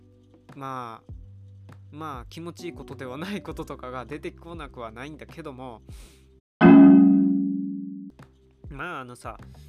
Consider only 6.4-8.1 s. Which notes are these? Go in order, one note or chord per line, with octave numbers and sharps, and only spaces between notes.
F3 G3 A3 C#4 F4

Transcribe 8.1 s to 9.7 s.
まああのさ